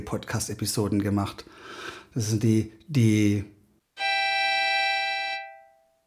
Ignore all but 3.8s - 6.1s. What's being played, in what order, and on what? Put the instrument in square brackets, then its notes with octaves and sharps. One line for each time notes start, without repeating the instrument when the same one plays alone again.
[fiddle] E5 G5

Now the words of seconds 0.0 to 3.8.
Podcast-Episoden gemacht. Das ist die, die,